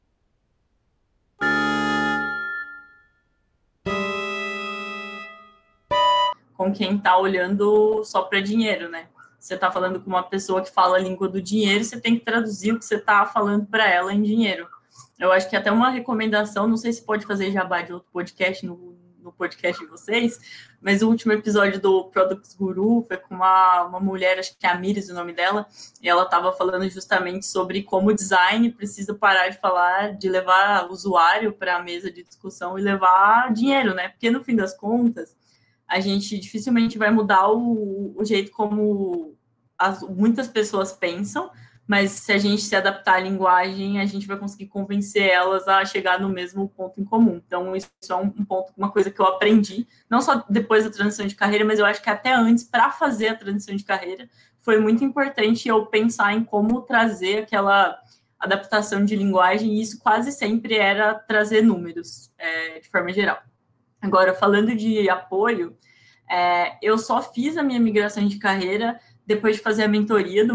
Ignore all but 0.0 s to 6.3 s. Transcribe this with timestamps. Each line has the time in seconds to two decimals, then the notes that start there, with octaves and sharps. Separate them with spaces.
1.41 D2 G#4 F6 A6
3.86 G3 G#3 E5 D#6
5.91 D5 D#5 B5